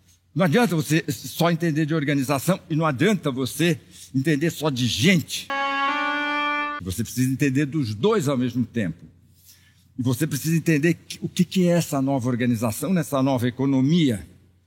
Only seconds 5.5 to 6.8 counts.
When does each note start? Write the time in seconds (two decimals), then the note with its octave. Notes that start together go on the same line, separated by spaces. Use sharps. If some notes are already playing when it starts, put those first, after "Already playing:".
Already playing: C#4
5.87 D4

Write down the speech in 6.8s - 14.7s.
Você precisa entender dos dois ao mesmo tempo. E você precisa entender o que é essa nova organização, nessa nova economia.